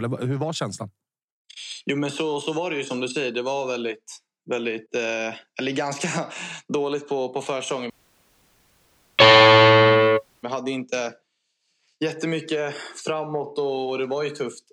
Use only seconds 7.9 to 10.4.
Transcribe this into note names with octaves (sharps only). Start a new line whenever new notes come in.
A4 C#5